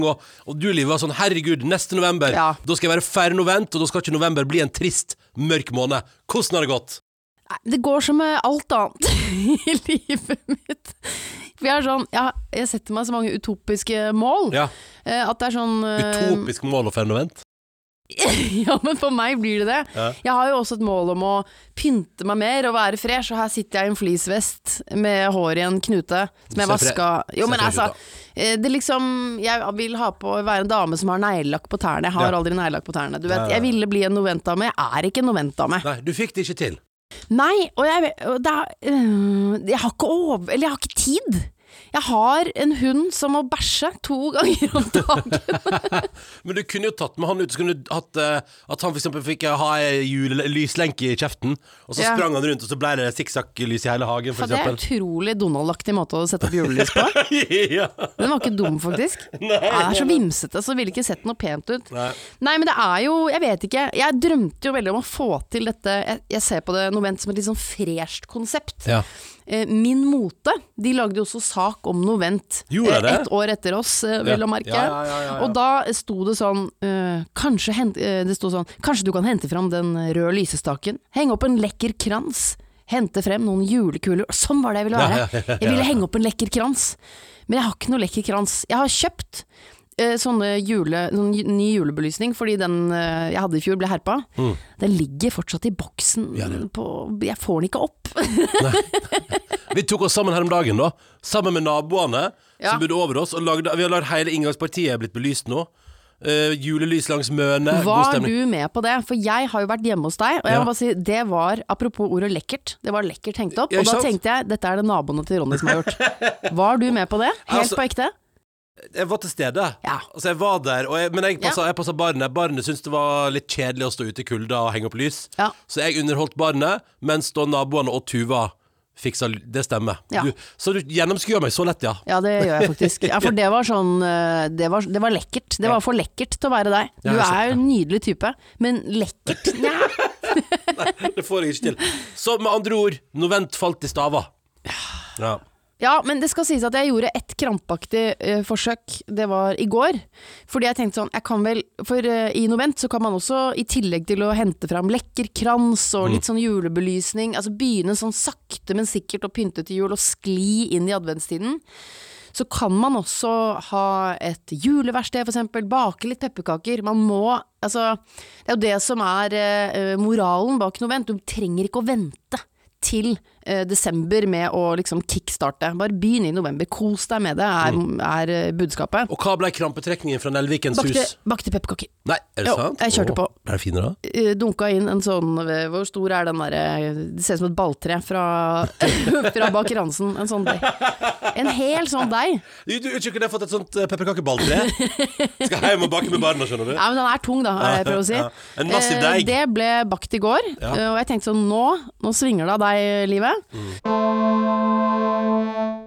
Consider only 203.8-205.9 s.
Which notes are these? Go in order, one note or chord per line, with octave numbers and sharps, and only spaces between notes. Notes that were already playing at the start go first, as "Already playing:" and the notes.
A3 C5